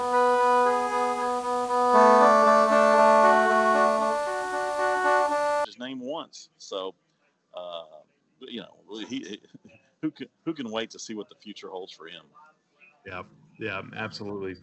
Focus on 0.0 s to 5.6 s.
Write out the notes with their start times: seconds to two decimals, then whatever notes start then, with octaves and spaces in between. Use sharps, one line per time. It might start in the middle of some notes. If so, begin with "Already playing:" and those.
Already playing: B3
0.13 B4
0.38 B3
0.65 G#4
0.90 B3
1.16 B3
1.42 B3
1.68 B3
1.93 A3
2.20 D4
2.46 A3
2.71 D4
2.97 A3
3.23 F#4
3.49 A3
3.74 D4
4.00 D4
4.27 F#4
4.52 D4
4.78 F#4
5.04 D4
5.30 D4